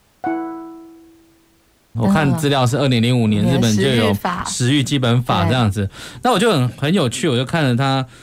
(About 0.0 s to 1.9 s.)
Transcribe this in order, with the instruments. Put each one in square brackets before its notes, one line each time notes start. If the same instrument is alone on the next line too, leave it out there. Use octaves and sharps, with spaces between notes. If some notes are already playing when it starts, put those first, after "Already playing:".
[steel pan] E4 F#5